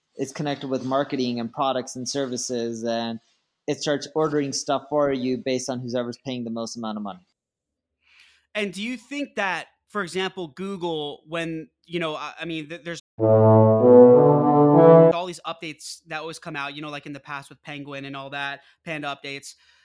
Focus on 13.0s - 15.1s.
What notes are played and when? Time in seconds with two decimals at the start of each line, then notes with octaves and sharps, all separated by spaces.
13.19 A2
13.81 B2
14.12 D3
14.43 D3
14.75 E3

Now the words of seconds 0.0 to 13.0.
is connected with marketing and products and services, and it starts ordering stuff for you based on whoever's paying the most amount of money. And do you think that for example, Google, when, you know, I, mean, th- there's